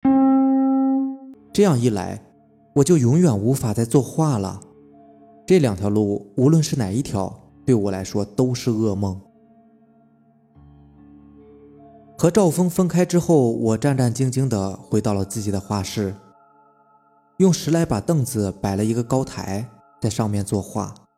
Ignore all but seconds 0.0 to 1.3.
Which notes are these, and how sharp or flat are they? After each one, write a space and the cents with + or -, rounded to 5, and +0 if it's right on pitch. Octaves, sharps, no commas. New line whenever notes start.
C4 +35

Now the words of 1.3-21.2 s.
这样一来，我就永远无法再作画了。这两条路，无论是哪一条，对我来说都是噩梦。和赵峰分开之后，我战战兢兢地回到了自己的画室，用十来把凳子摆了一个高台，在上面作画。